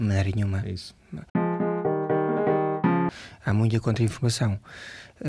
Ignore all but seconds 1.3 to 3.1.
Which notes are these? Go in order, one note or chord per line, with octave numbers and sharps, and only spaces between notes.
F3 G#3
F3 G#3
D#3 G3
D#3 G3
A#3
G#3
D#3 G3
C#3 F3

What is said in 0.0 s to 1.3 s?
Não era nenhuma. É isso.